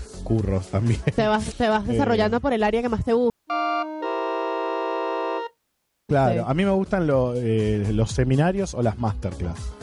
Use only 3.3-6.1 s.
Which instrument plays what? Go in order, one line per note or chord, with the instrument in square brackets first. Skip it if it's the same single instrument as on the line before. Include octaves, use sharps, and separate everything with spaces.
[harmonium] D#4 [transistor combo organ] F5 D6
[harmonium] E4 G4 C5 [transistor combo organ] A#4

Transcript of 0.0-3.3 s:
Curros también. Te vas, te vas Eh, desarrollando por el área que más te guste.